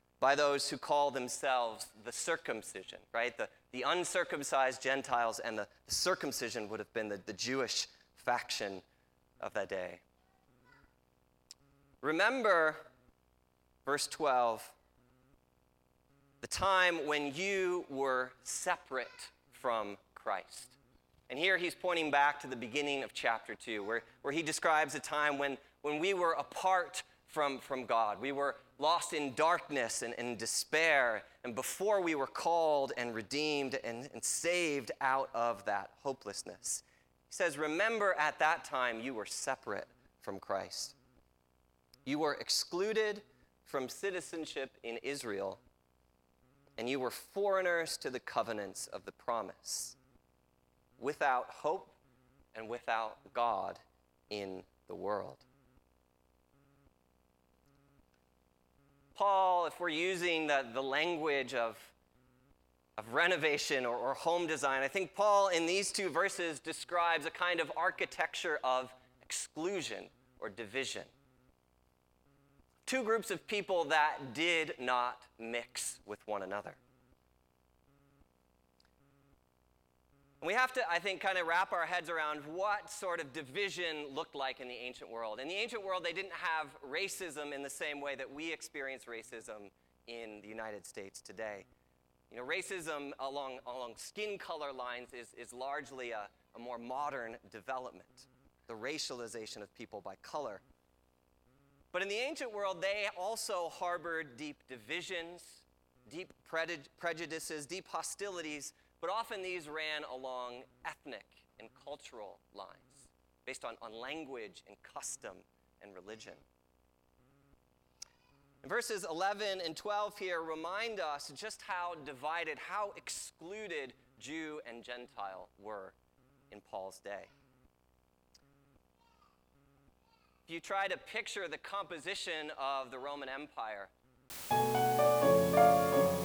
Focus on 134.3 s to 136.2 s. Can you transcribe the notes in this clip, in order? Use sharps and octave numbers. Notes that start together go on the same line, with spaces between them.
B2 A3 G#5
F#5
D5
F2 C#3 F3 A3 C#5
D5
F5
F2 C#3 F#3 C#5